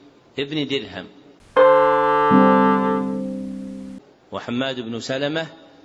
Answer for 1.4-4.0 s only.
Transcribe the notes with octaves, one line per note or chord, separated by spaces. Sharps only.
D3 C5
G3 C4 D4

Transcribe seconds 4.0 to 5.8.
وحماد بن سلمة